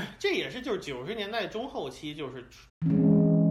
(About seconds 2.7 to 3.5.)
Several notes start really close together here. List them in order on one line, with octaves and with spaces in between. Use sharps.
E3 C#4 G#3 C4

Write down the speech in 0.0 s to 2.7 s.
这也是就是九十年代中后期，就是